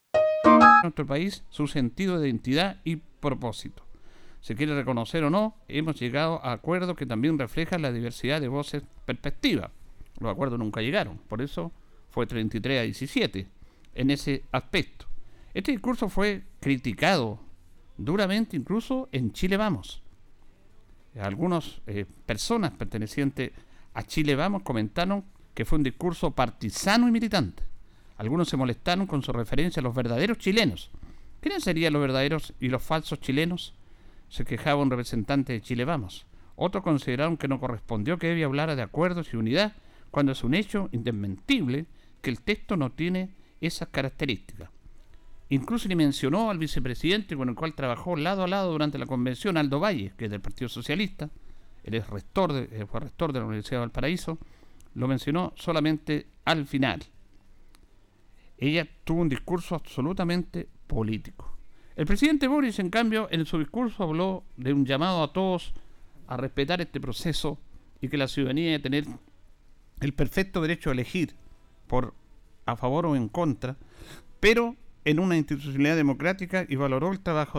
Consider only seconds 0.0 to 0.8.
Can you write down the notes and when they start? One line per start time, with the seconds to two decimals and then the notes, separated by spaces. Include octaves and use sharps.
0.14 D#5
0.44 A#3 D#4 C6 D6
0.61 G#5 D#6 E6 G#6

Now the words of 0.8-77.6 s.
nuestro país su sentido de identidad y propósito. Se quiere reconocer o no, hemos llegado a acuerdos que también reflejan la diversidad de voces perspectivas. Los acuerdos nunca llegaron, por eso fue 33 a 17 en ese aspecto. Este discurso fue criticado duramente incluso en Chile Vamos. Algunas eh, personas pertenecientes a Chile Vamos comentaron que fue un discurso partisano y militante. Algunos se molestaron con su referencia a los verdaderos chilenos. ¿Quiénes serían los verdaderos y los falsos chilenos? Se quejaba un representante de Chile Vamos. Otros consideraron que no correspondió que debía hablar de acuerdos y unidad cuando es un hecho indesmentible que el texto no tiene esas características. Incluso ni mencionó al vicepresidente con el cual trabajó lado a lado durante la convención, Aldo Valle, que es del Partido Socialista, él es rector de, fue rector de la Universidad de Valparaíso, lo mencionó solamente al final. Ella tuvo un discurso absolutamente político. El presidente Boris, en cambio, en su discurso habló de un llamado a todos a respetar este proceso y que la ciudadanía debe tener el perfecto derecho a elegir por a favor o en contra, pero en una institucionalidad democrática y valoró el trabajo